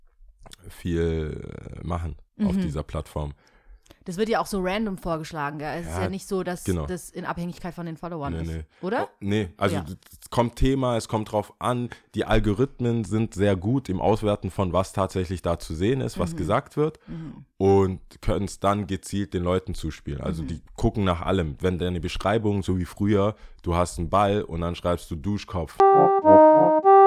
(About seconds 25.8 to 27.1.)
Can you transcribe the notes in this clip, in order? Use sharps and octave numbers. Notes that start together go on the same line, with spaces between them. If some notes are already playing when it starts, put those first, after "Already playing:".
Already playing: G4
D3 F3
G2 D#4
D3 F3
G4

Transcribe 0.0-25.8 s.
viel äh, machen auf Mhm. dieser Plattform. Das wird ja auch so random vorgeschlagen, gell? Es ist Ja, ja nicht so, dass genau. das in Abhängigkeit von den Followern Nee, ist. nee. Oder? Oh, nee, also Ja. es kommt Thema, es kommt drauf an. Die Algorithmen sind sehr gut im Auswerten von was tatsächlich da zu sehen ist, Mhm. was gesagt wird und können es dann gezielt den Leuten zuspielen. Also Mhm. die gucken nach allem. Wenn deine Beschreibung, so wie früher, du hast einen Ball und dann schreibst du Duschkopf,